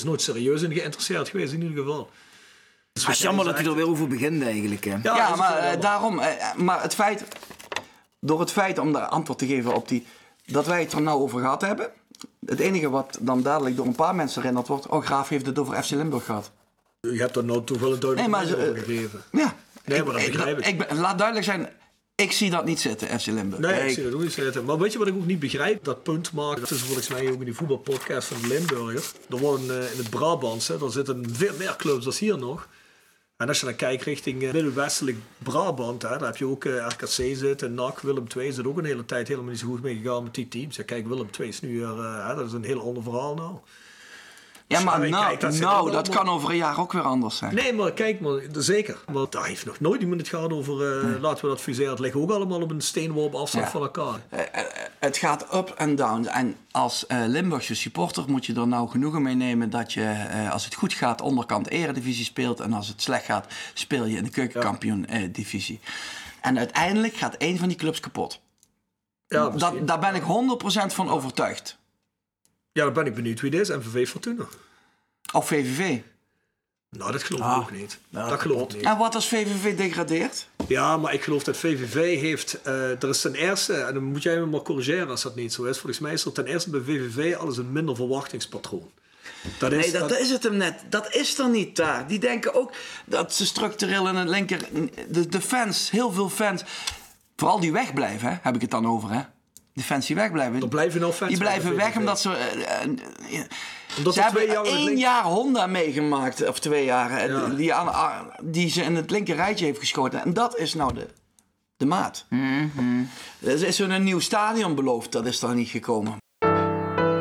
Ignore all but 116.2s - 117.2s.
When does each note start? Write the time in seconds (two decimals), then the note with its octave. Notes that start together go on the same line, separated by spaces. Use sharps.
116.42 G2 E3 A4
116.98 E3 B4